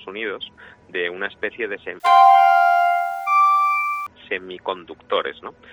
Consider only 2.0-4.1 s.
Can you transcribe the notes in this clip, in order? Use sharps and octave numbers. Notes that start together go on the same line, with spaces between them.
F5 G5 C6
D6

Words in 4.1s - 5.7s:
semiconductores, ¿no?